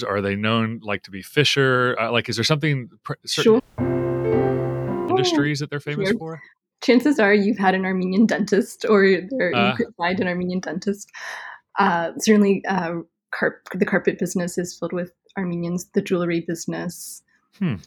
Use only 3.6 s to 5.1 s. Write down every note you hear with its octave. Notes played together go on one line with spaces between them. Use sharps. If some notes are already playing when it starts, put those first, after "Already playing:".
C2 C3 F3 C4
A4
C2 C3 F3 C4 G4
G3 C4 F4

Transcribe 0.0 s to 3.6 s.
Are they known like to be fisher? Uh, like, is there something certain sure.